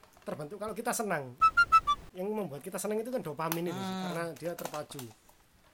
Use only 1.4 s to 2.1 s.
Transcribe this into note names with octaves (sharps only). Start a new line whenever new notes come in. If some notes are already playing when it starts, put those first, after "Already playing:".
E6
F6
E6
D6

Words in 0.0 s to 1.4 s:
terbentuk kalau kita senang.